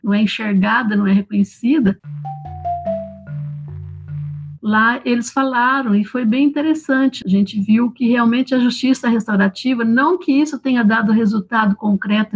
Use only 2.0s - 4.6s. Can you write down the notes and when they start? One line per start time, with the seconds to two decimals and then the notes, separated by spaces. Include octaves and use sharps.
2.04 D3
2.25 G5
2.45 F2 F#5
2.65 F5
2.85 G3 E5
3.27 D3
3.68 F#2
4.09 D3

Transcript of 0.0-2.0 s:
Não é enxergada, não é reconhecida.